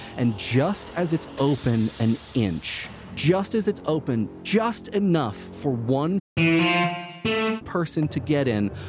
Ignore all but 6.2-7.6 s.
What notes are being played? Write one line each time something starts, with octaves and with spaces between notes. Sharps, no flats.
E3
F3
A3